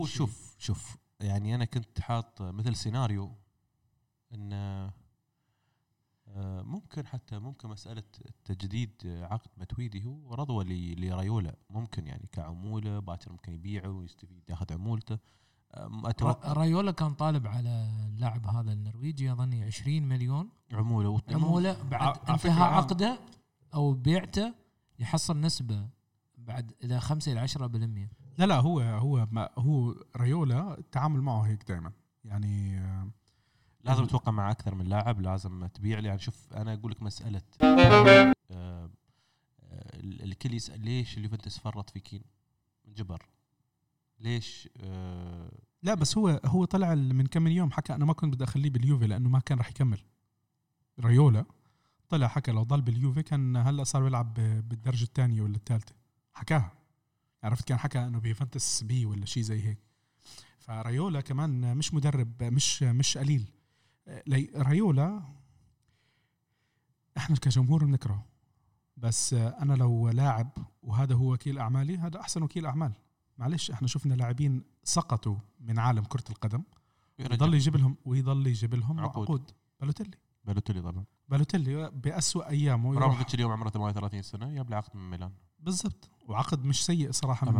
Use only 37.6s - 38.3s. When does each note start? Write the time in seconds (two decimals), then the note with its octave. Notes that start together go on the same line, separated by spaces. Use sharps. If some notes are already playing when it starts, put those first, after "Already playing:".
37.62 D#3 C4
37.76 F3
37.83 A#2
37.90 G#3
38.04 G3 C4